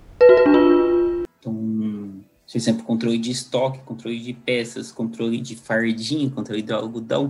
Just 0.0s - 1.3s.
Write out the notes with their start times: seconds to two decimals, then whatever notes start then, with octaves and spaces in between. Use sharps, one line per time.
0.21 B4
0.29 F#4
0.37 B4
0.46 D4
0.54 F4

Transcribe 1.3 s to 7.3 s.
Então, por exemplo, controle de estoque, controle de peças, controle de fardinho, controle de algodão,